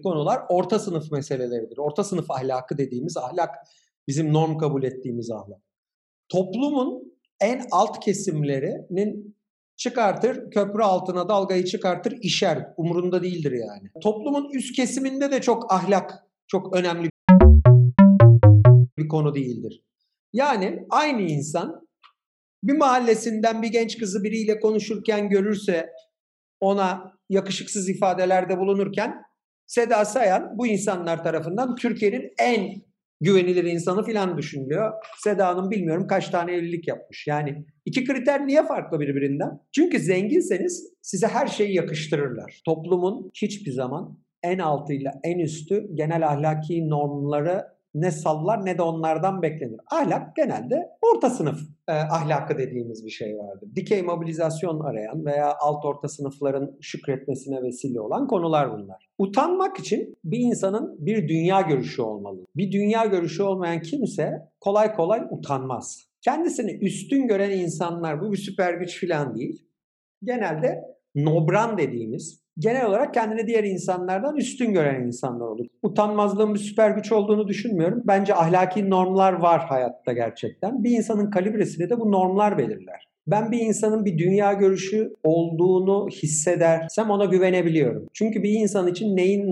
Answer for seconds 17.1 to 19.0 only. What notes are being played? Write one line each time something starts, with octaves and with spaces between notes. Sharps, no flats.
F#3
D2
B2
G3
A#2
G#2
B2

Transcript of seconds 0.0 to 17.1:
konular orta sınıf meseleleridir. Orta sınıf ahlakı dediğimiz ahlak bizim norm kabul ettiğimiz ahlak. Toplumun en alt kesimlerinin çıkartır, köprü altına dalgayı çıkartır, işer. Umurunda değildir yani. Toplumun üst kesiminde de çok ahlak çok önemli